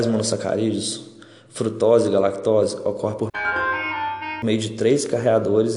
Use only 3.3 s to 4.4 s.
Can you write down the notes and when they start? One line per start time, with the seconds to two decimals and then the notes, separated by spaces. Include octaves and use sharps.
3.34 G#3 G6
3.45 F6
3.53 C4 G6
3.73 D#4
3.92 D4
4.22 D#4